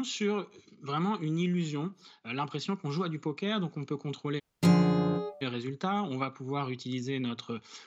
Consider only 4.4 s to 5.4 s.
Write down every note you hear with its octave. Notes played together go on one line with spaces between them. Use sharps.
F#2 D3 F3 G#4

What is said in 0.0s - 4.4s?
sur vraiment une illusion, l'impression qu'on joue à du poker, donc on peut contrôler